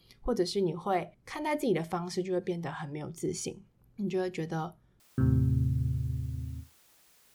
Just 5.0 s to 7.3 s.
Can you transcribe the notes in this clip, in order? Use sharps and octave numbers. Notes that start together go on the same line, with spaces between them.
D#2 A2 C3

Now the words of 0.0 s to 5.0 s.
或者是你会看待自己的方式就会变得很没有自信，你就会觉得。